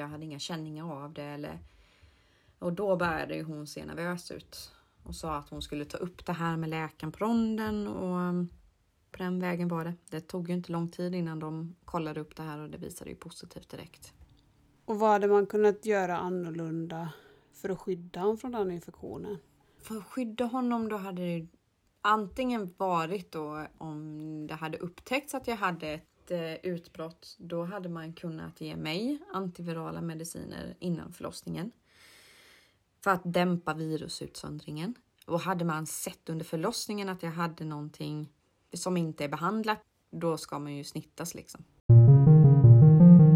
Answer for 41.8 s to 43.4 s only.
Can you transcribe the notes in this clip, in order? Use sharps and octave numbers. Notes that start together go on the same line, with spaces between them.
A#2
C#3
D#3
C#3
A#2
D#3
F3
D#3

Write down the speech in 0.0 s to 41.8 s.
Jag hade inga känningar av det eller och då började hon se nervös ut och sa att hon skulle ta upp det här med läkaren på ronden och på den vägen var det. Det tog ju inte lång tid innan de kollade upp det här och det visade ju positivt direkt. Och vad hade man kunnat göra annorlunda för att skydda honom från den infektionen? För att skydda honom då hade det antingen varit då om det hade upptäckts att jag hade ett eh, utbrott, då hade man kunnat ge mig antivirala mediciner innan förlossningen för att dämpa virusutsöndringen. Och hade man sett under förlossningen att jag hade någonting som inte är behandlat, då ska man ju snittas liksom.